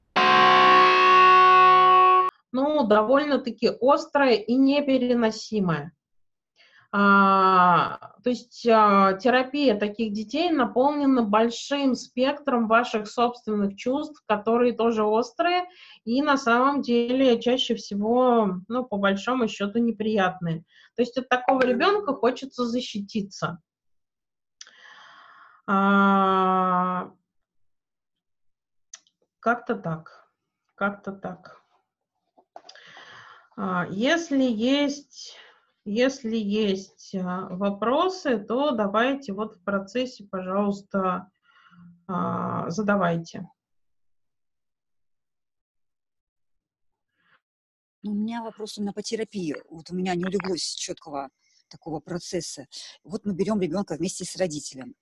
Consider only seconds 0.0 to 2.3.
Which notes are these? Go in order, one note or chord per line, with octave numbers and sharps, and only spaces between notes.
F#4 C5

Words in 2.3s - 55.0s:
ну, довольно-таки острое и непереносимое. А, то есть а, терапия таких детей наполнена большим спектром ваших собственных чувств, которые тоже острые и на самом деле чаще всего, ну, по большому счету, неприятные. То есть от такого ребенка хочется защититься. А, как-то так. Как-то так. Если есть, если есть а, вопросы, то давайте вот в процессе, пожалуйста, а, задавайте. У меня вопрос именно по терапии. Вот у меня не улеглось четкого такого процесса. Вот мы берем ребенка вместе с родителем.